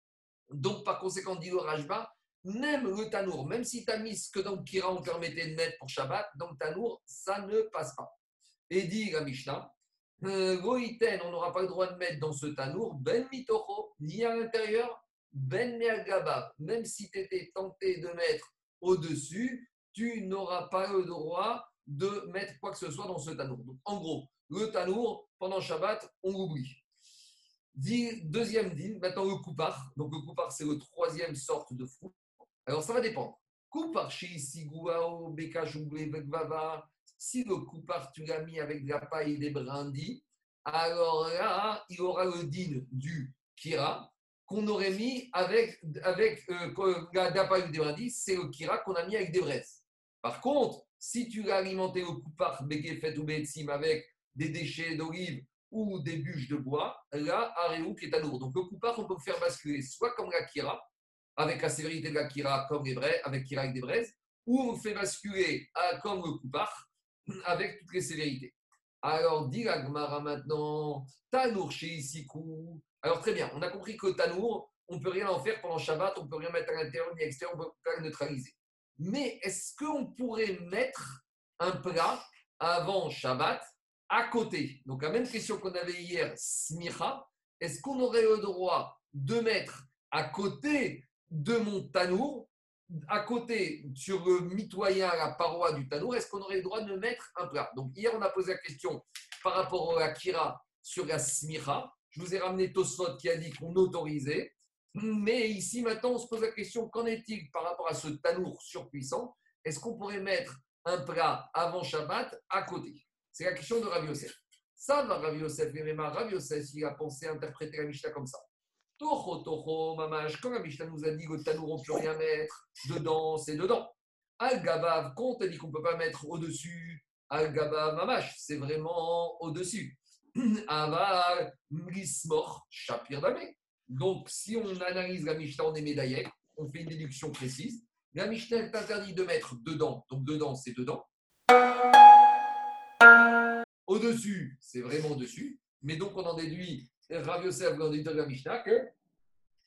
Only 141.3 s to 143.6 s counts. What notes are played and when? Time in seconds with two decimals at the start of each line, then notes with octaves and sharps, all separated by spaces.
141.49 B3
141.93 G#5
143.01 A#3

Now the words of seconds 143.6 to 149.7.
Au-dessus, c'est vraiment dessus. Mais donc, on en déduit, Rav Yosef, en déduit de la Mishnah, que